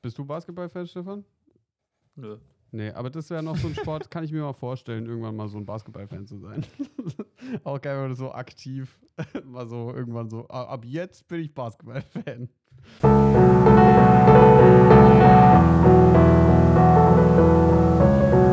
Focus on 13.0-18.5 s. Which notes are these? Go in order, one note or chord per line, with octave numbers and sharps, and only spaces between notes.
C#2 A4
B2 F#3
C#2 A4
F#4
A4
B2 F#3
C#2 A4
B4
A4
B2 F#3
C#2 A4
B2 F#3 F#4
E2
B2 F#3
E2 E4
B2 F#3
E2 F#4
A4
B2 F#3
B4
E2 B4
B2 F#3
C#2 C#5
C#5
B2 F#3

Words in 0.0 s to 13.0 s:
Bist du Basketball-Fan, Stefan? Nö. Nee, aber das wäre noch so ein Sport, kann ich mir mal vorstellen, irgendwann mal so ein Basketball-Fan zu sein. auch geil, wenn man so aktiv mal so irgendwann so, "Ah, ab jetzt bin ich Basketball-Fan.